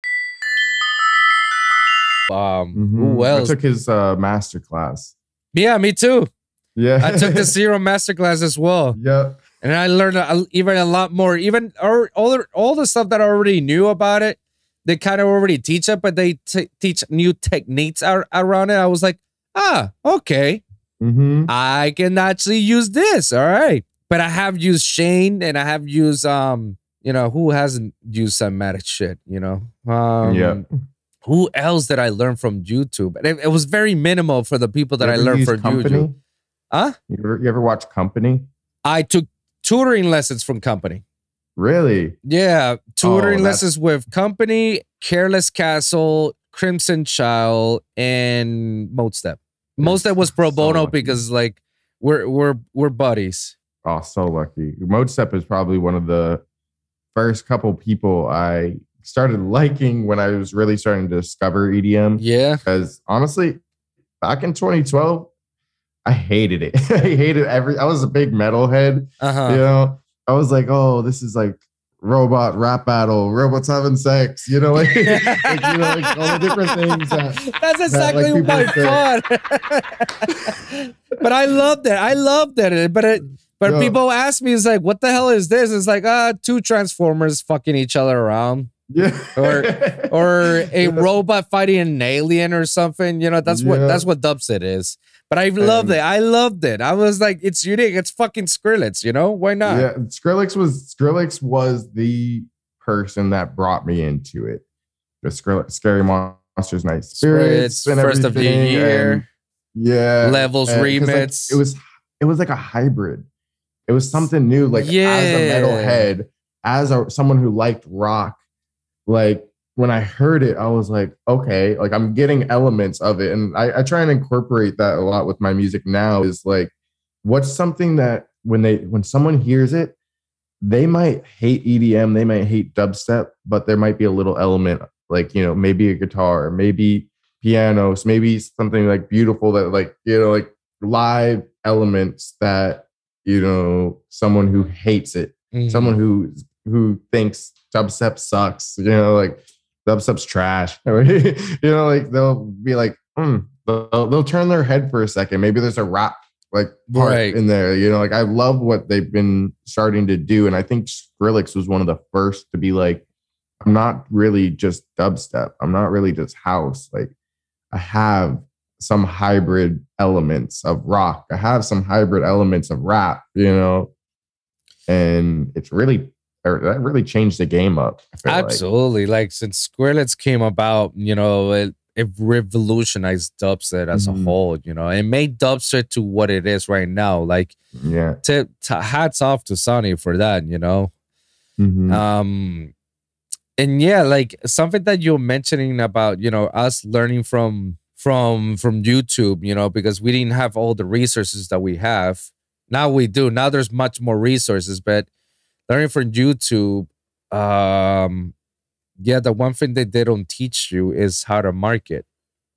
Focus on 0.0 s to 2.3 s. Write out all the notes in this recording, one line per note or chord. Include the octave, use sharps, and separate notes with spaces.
B6
A6
G7
D#6
E6
B6
C7
F#6
D#6
F7
C7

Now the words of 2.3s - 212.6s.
Um, Mhm. who I took his uh, master class. yeah, me too. Yeah. I took the Zero Masterclass as well, yeah. and I learned a, even a lot more. Even or, all the, all the stuff that I already knew about it, they kind of already teach it, but they t- teach new techniques ar- around it. I was like, ah, okay, hmm I can actually use this. All right, but I have used Shane, and I have used um, you know, who hasn't used some Matic shit, you know, um, Yeah. Who else did I learn from YouTube? And it, it was very minimal for the people that I learned from Kompany? YouTube. Huh? You ever, you ever watch Kompany? I took tutoring lessons from Kompany. Really? Yeah, tutoring Oh, lessons with Kompany, Careless Castle, Crimson Child, and Modestep. Modestep was pro bono lucky. because like we're we're we're buddies. Oh, so lucky. Modestep is probably one of the first couple people I started liking when I was really starting to discover EDM. Yeah. Because honestly, back in 2012, I hated it. I hated every. I was a big metalhead. Uh-huh. You know, I was like, oh, this is like robot rap battle, robots having sex. You know, like, like, you know, like all the different things. That, That's that, like, exactly my fun. but I loved it. I loved it. But it but Yeah. people ask me, it's like, what the hell is this? It's like, ah, two transformers fucking each other around. Yeah. Or- or a robot fighting an alien or something. You know, that's what Yeah. that's what dubstep is. But I loved And- it. I loved it. I was like, it's unique. It's fucking Skrillex. You know why not? Yeah, Skrillex was Skrillex was the person that brought me into it. The Skrillex, Scary Monsters, Nice Sprites, Spirits, First of the Year. and- yeah, Levels 'cause, like, it was it was like a hybrid. It was something new. Like as a Yeah. metalhead, as a someone who liked rock, like when I heard it, I was like, okay, like I'm getting elements of it. And I, I try and incorporate that a lot with my music now is like, what's something that when they when someone hears it, they might hate EDM, they might hate dubstep, but there might be a little element like, you know, maybe a guitar, maybe pianos, maybe something like beautiful that like, you know, like live elements that, you know, someone who hates it Mhm. someone who who thinks dubstep sucks, you know, like dubstep's trash. you know, like they'll be like, hmm, they'll, they'll turn their head for a second. Maybe there's a rap like part Right. in there. You know, like I love what they've been starting to do, and I think Skrillex was one of the first to be like, I'm not really just dubstep. I'm not really just house. Like I have some hybrid elements of rock. I have some hybrid elements of rap. You know, and it's really or that really changed the game up. Feel like. Absolutely. Like, since Skrillex came about, you know, it, it revolutionized dubstep as a Mhm. whole, you know, and made dubstep to what it is right now. Like, Yeah. to, hats off to Sonny for that, you know. Mhm. Um, and yeah, like something that you're mentioning about, you know, us learning from from from YouTube, you know, because we didn't have all the resources that we have. Now we do. Now there's much more resources, but learning from YouTube, um, yeah, the one thing that they don't teach you is how to market.